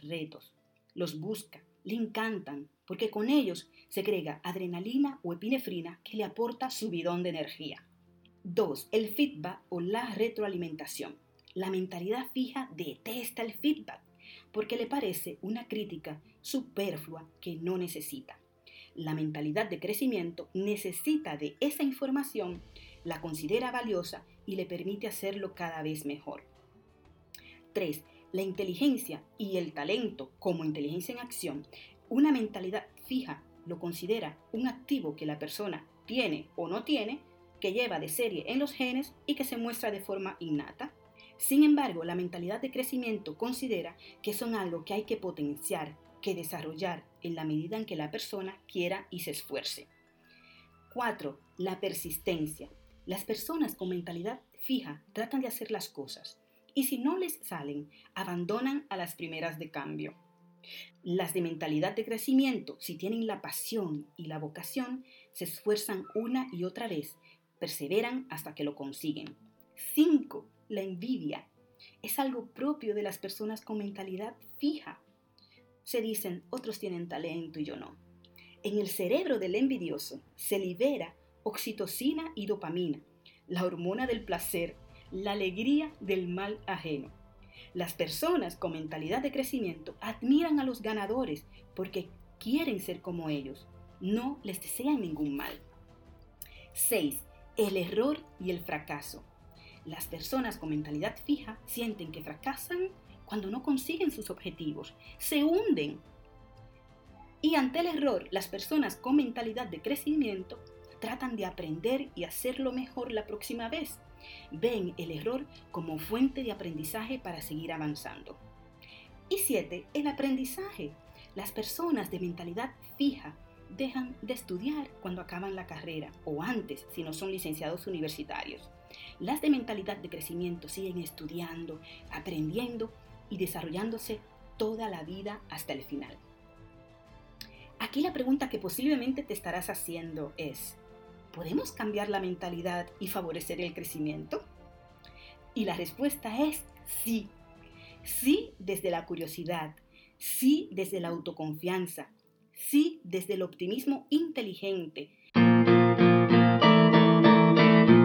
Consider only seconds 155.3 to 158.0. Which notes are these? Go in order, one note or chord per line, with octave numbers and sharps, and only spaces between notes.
A#2 F3 A#3
A#2 F3 A#3
A#2 F3 A#3
A#2 F3 A#3
E3 A3 E4 A#4 D5
E3 A3 E4 A#4 D5
E3 A3 E4 A#4 D5
E3 A3 E4 A#4 D5
A#2 F3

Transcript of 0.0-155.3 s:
retos, los busca, le encantan, porque con ellos segrega adrenalina o epinefrina que le aporta subidón de energía. 2. El feedback o la retroalimentación. La mentalidad fija detesta el feedback porque le parece una crítica superflua que no necesita. La mentalidad de crecimiento necesita de esa información, la considera valiosa y le permite hacerlo cada vez mejor. 3. La inteligencia y el talento como inteligencia en acción. Una mentalidad fija lo considera un activo que la persona tiene o no tiene, que lleva de serie en los genes y que se muestra de forma innata. Sin embargo, la mentalidad de crecimiento considera que son algo que hay que potenciar, que desarrollar en la medida en que la persona quiera y se esfuerce. 4. La persistencia. Las personas con mentalidad fija tratan de hacer las cosas y si no les salen, abandonan a las primeras de cambio. Las de mentalidad de crecimiento, si tienen la pasión y la vocación, se esfuerzan una y otra vez, perseveran hasta que lo consiguen. 5 la envidia. Es algo propio de las personas con mentalidad fija. Se dicen, otros tienen talento y yo no. En el cerebro del envidioso se libera oxitocina y dopamina, la hormona del placer, la alegría del mal ajeno. Las personas con mentalidad de crecimiento admiran a los ganadores porque quieren ser como ellos, no les desean ningún mal. 6. El error y el fracaso. Las personas con mentalidad fija sienten que fracasan cuando no consiguen sus objetivos, se hunden. Y ante el error, las personas con mentalidad de crecimiento tratan de aprender y hacerlo mejor la próxima vez. Ven el error como fuente de aprendizaje para seguir avanzando. Y siete, el aprendizaje. Las personas de mentalidad fija dejan de estudiar cuando acaban la carrera o antes si no son licenciados universitarios. Las de mentalidad de crecimiento siguen estudiando, aprendiendo y desarrollándose toda la vida hasta el final. Aquí la pregunta que posiblemente te estarás haciendo es, ¿podemos cambiar la mentalidad y favorecer el crecimiento? Y la respuesta es sí. Sí desde la curiosidad, sí desde la autoconfianza, Sí, desde el optimismo inteligente,